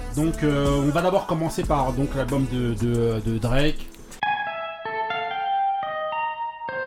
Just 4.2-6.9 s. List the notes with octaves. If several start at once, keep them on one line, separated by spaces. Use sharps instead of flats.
G#5
E5
A4
F5
G5
D#5
A#5
C5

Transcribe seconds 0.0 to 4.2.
Donc euh, on va d'abord commencer par donc l'album de, de, de Drake.